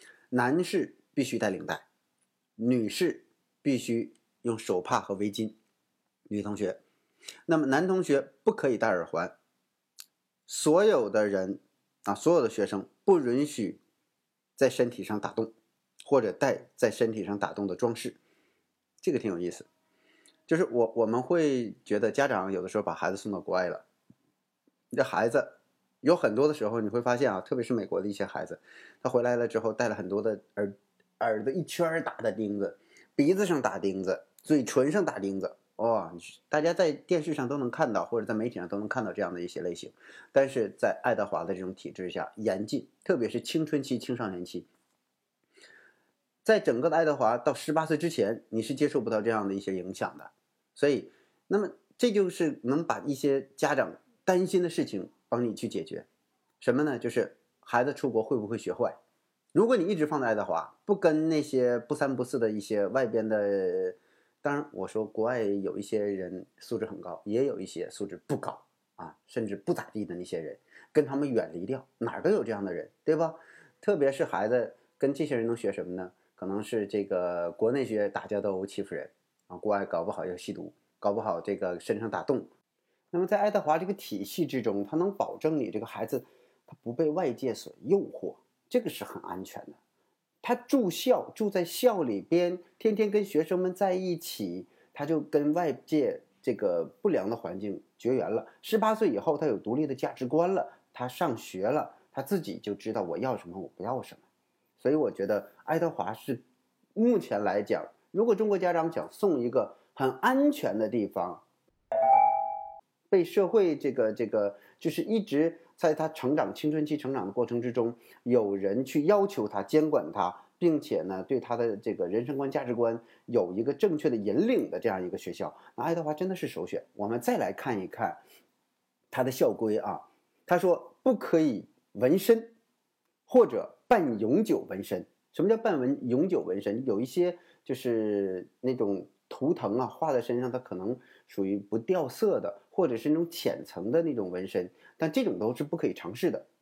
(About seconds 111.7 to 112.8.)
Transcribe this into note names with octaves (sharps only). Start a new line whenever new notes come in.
E5
G5
G#5